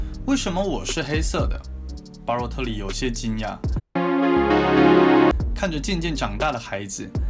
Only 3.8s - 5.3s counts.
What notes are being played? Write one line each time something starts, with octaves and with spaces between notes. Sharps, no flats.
F3 C#4 F4
F4 G#4
C#2
D#4 F#4
C#2 C#4 F4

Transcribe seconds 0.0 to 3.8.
为什么我是黑色的？巴洛特利有些惊讶，